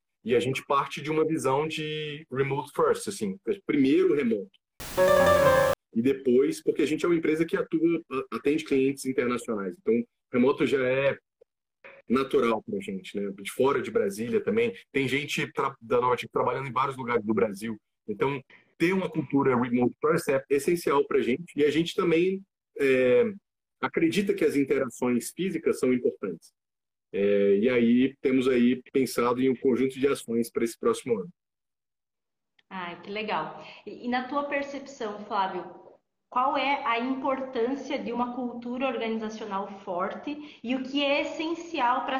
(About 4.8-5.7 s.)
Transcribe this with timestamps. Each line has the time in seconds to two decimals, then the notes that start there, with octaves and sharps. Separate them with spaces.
4.98 F#3 C#5
5.08 D5
5.17 F2 C#5
5.26 D5
5.36 C#5
5.42 D3 C5
5.54 C#5